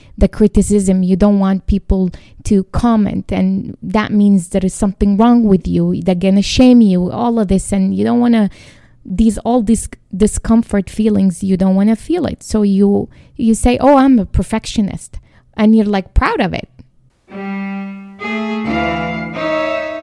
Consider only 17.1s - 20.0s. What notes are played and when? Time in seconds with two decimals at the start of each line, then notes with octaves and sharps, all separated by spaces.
17.30 G3
18.20 A3 G#4
18.66 D2 E3 F5
19.34 D#4 C#5 E5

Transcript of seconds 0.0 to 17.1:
the criticism. You don't want people to comment. And that means there is something wrong with you. They're gonna shame you all of this. And you don't want to these all these discomfort feelings you don't want to feel it. So you you say oh i'm a perfectionist. And you're like proud of it.